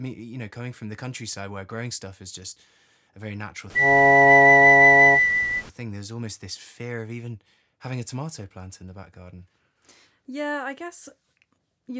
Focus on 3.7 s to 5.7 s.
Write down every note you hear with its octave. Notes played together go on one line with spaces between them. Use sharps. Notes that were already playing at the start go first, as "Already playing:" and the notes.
C#3 B6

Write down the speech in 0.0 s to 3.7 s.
me you know coming from the countryside where growing stuff is just a very natural